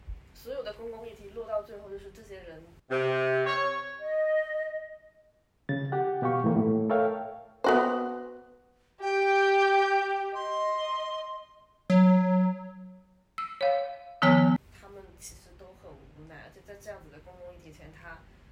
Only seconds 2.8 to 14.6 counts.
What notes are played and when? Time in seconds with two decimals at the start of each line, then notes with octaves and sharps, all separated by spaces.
2.91 C3
3.46 C#5
4.01 D#5
5.69 C#3 A6
5.92 G4 F#5
6.22 B2 G4 F5 G5 C#6
6.44 A2 E3 A#3
6.56 A2
6.90 A4 A#4 C#5 E5 F5 G5
7.64 B3 F#4 C5
9.02 G4 G5
10.35 D#5 C6
11.90 F#3
13.38 E6
13.61 C#5 F5
14.22 D#3 F3 B3 C#5 G#5 F6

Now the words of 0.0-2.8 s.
所有的公共议题落到最后，就是这些人